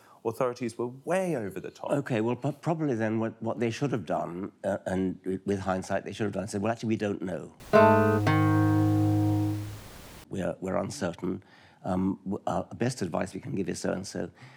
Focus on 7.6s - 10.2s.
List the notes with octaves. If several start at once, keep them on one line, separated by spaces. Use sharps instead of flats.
G#2 G#3 A3
D#3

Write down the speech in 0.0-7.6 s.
authorities were way over the top. Okay, well, probably then what, what they should have done, uh, and with hindsight, they should have done, said, well, actually, we don't know.